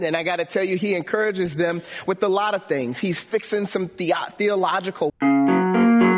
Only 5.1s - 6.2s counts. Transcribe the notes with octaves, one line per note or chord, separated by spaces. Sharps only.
C#3
F#3
A#3
F#3